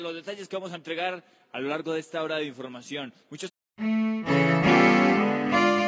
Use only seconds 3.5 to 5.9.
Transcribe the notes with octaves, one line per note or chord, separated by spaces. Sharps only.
A3
C#3 E3 A4
G3 B3 C#4 F4 G4 A4
D3 G#3 B3
G#3 F4 D5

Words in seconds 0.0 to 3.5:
los detalles que vamos a entregar a lo largo de esta hora de información. Muchos